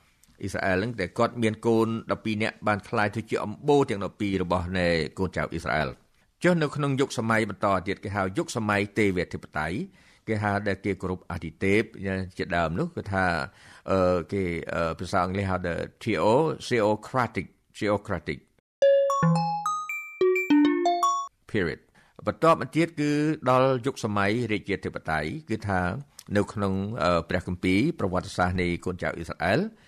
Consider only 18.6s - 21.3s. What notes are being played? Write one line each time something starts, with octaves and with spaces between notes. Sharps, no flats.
C#5
C#6
E3
G#5
D#6
D7
F#4
D7
D4
F4
F5
C#6